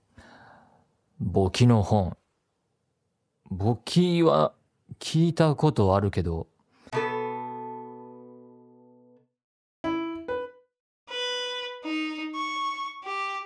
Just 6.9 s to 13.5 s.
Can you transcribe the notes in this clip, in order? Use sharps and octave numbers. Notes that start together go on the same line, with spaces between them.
B2 B3 A4
E4
B4
B4
D#4
C#6
G4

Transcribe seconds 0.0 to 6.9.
簿記の本。簿記は聞いたことあるけど、